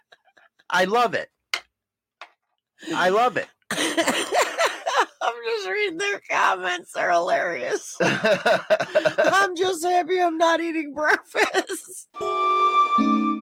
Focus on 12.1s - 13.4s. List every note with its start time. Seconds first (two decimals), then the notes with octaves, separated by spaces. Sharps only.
12.21 F#4 G#4 E5 D6
12.98 A3 C#4 D#4